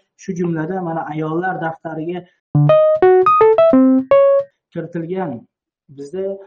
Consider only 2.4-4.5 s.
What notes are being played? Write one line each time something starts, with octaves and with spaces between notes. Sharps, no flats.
D3
D#5
F#4
D#6
A4
E5
C4
C#5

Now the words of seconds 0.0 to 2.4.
shu jumladan mana ayollar daftariga